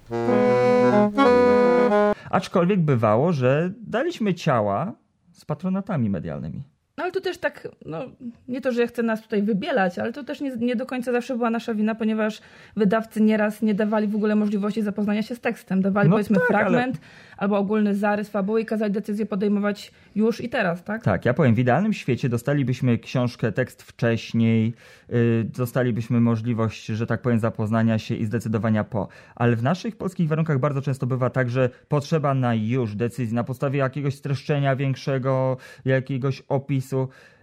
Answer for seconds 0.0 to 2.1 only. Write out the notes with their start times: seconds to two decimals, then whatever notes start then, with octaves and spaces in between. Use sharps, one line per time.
0.09 A#2
0.25 G#3 B3
0.42 B2
0.59 G#3
0.75 B2
0.91 G#3
1.08 G#3
1.17 C#4
1.24 F#2 B3
1.40 G#3
1.57 F3
1.74 G#3
1.90 G#3